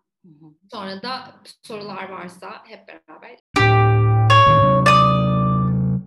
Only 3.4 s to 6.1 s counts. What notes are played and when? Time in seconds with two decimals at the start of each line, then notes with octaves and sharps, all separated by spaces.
3.56 A2 D4 G4
4.30 C#5
4.47 D2 A2 D#3
4.62 C3 F#3 D4
4.86 D5 D#6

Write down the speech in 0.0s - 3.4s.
Hı hı. Sonra da sorular varsa hep beraber